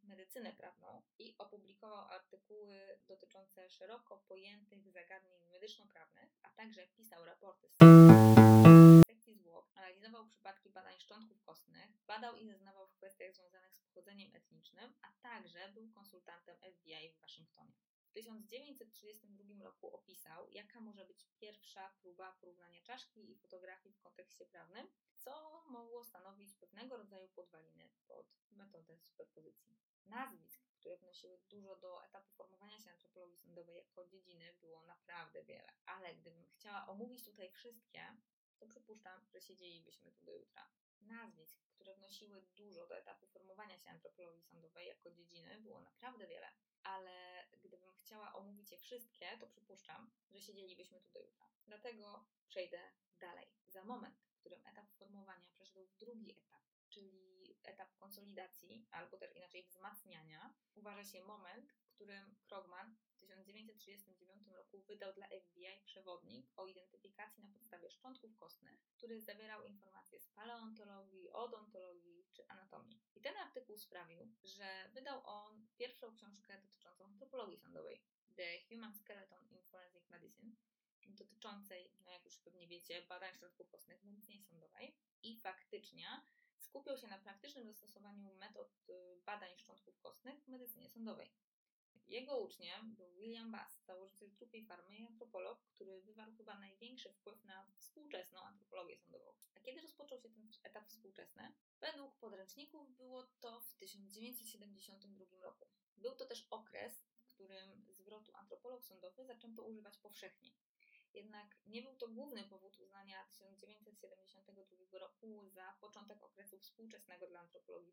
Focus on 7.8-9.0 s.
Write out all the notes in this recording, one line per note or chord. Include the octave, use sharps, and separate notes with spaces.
E3
A2
A2
E3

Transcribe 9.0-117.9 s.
sekcji zwłok, analizował przypadki badań szczątków kostnych, badał i zeznawał w kwestiach związanych z pochodzeniem etnicznym, a także był konsultantem FBI w Waszyngtonie. W 1932 roku opisał, jaka może być pierwsza próba porównania czaszki i fotografii w kontekście prawnym, co mogło stanowić pewnego rodzaju podwaliny pod metodę superpozycji. Nazwisk, które wnosiły dużo do etapu formowania się antropologii sądowej jako dziedziny, było naprawdę wiele. Ale gdybym chciała omówić tutaj wszystkie, to przypuszczam, że siedzielibyśmy tu do jutra. Nazwisk, które wnosiły dużo do etapu formowania się antropologii sądowej jako dziedziny, było naprawdę wiele ale gdybym chciała omówić je wszystkie, to przypuszczam, że siedzielibyśmy tu do jutra. Dlatego przejdę dalej. Za moment, którym etap formowania przeszedł w drugi etap, czyli etap konsolidacji, albo też inaczej wzmacniania, uważa się moment, w którym Krogman w 1939 roku wydał dla FBI przewodnik o identyfikacji na podstawie szczątków kostnych, który zawierał informacje z paleontologii, odontologii czy anatomii. I ten artykuł sprawił, że wydał on pierwszą książkę dotyczącą antropologii sądowej, The Human Skeleton in Forensic Medicine, dotyczącej, no jak już pewnie wiecie, badań środków kostnych w medycynie sądowej. I faktycznie skupiał się na praktycznym zastosowaniu metod y, badań szczątków kostnych w medycynie sądowej. Jego uczniem był William Bass, założyciel trupiej farmy i antropolog, który wywarł chyba największy wpływ na współczesną antropologię sądową. A kiedy rozpoczął się ten etap współczesny? Według podręczników było to w 1972 roku. Był to też okres, w którym zwrotu antropolog sądowy zaczęto używać powszechnie. Jednak nie był to główny powód uznania 1972 roku za początek okresu współczesnego dla antropologii